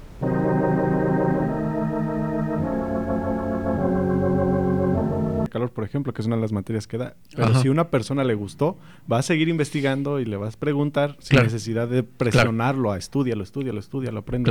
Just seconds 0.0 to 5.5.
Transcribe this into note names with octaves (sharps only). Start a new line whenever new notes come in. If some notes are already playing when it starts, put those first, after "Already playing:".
C3 D#3 F#3 C4 D#4
D#3 A3 D#4
F#2 F3 A3 C#4
F#2 C#3 F#3 C4
F#2 D#3 A3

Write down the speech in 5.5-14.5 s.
de calor, por ejemplo, que es una de las materias que da. Pero Ajá. si una persona le gustó, va a seguir investigando y le vas a preguntar sin Claro. necesidad de presionarlo a estudialo, estudialo, estudialo, aprende.